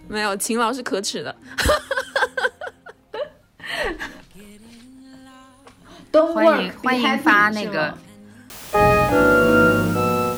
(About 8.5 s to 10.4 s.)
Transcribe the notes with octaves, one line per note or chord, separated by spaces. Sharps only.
F1 B1 G#4 D#5 G#5
G#1 E3 F3 A#3 C#4 D4 F#4 F6
D#4
B2 E6